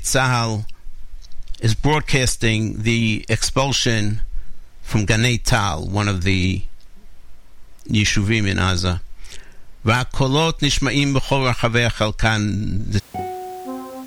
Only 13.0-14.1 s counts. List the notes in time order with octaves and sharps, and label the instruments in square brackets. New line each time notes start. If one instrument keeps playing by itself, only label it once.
[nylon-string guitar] F#4 F#5
[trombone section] C4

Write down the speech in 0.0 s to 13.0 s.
Tzahal is broadcasting the expulsion from Ganei Tal, one of the Yeshuvim in Aza. The